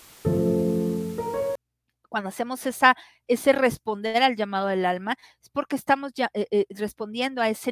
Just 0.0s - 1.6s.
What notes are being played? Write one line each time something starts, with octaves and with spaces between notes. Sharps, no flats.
F#2 F3 A3 A4
A#4
C#5